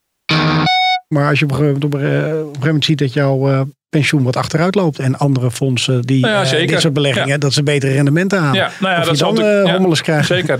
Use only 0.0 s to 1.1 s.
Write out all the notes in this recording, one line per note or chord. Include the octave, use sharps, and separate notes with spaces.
E2 D#3
F#5